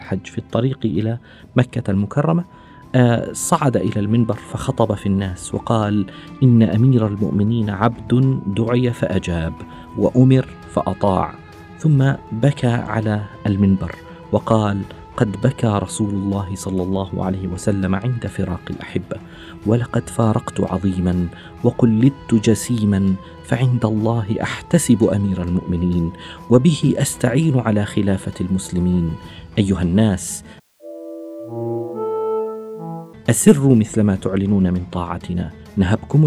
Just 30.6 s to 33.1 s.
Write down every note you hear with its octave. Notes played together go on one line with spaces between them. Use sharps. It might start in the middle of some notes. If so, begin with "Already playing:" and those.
E4 B4 D5
A#2
A3 A4
E3